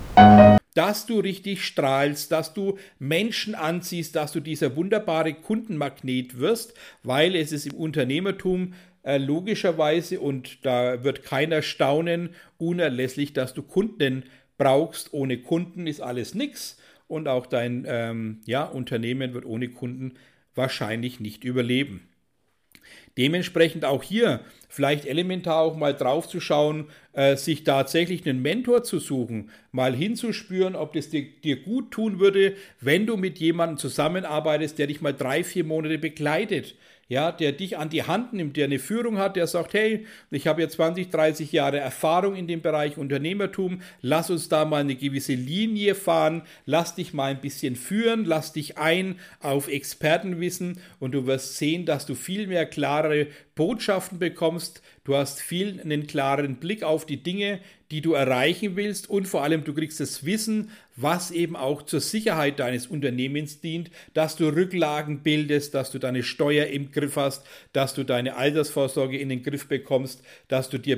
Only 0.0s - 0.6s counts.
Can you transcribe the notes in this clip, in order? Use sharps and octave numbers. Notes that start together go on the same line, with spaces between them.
G#2 F#5
D#5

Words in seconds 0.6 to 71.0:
dass du richtig strahlst, dass du Menschen anziehst, dass du dieser wunderbare Kundenmagnet wirst, weil es ist im Unternehmertum äh, logischerweise und da wird keiner staunen, unerlässlich, dass du Kunden brauchst. Ohne Kunden ist alles nix und auch dein ähm, ja, Unternehmen wird ohne Kunden wahrscheinlich nicht überleben. Dementsprechend auch hier vielleicht elementar auch mal drauf zu schauen, äh, sich tatsächlich einen Mentor zu suchen, mal hinzuspüren, ob das dir, dir gut tun würde, wenn du mit jemandem zusammenarbeitest, der dich mal drei, vier Monate begleitet ja, der dich an die Hand nimmt, der eine Führung hat, der sagt, hey, ich habe jetzt 20, 30 Jahre Erfahrung in dem Bereich Unternehmertum, lass uns da mal eine gewisse Linie fahren, lass dich mal ein bisschen führen, lass dich ein auf Expertenwissen und du wirst sehen, dass du viel mehr klare Botschaften bekommst, du hast viel einen klaren Blick auf die Dinge, die du erreichen willst und vor allem du kriegst das Wissen, was eben auch zur Sicherheit deines Unternehmens dient, dass du Rücklagen bildest, dass du deine Steuer im Griff hast, dass du deine Altersvorsorge in den Griff bekommst, dass du dir